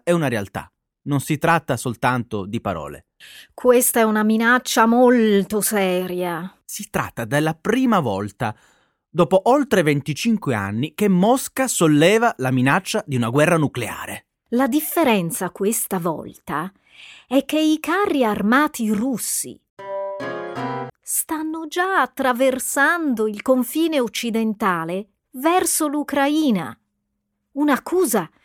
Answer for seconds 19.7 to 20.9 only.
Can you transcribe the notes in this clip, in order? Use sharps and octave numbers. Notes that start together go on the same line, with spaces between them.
G3
F3 G#3 C#4
C3 A#3 B3 G4